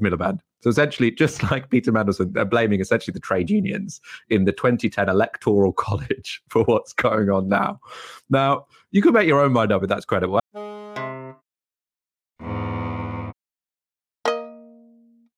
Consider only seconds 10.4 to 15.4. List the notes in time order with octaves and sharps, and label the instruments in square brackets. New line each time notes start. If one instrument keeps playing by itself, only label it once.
[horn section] G#3
[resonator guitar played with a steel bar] C3
[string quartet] E2 G#2
[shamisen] A#3 D#5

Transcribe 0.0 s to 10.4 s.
Miliband. So essentially, just like Peter Mandelson, they're blaming essentially the trade unions in the 2010 electoral college for what's going on now. Now, you can make your own mind up if that's credible.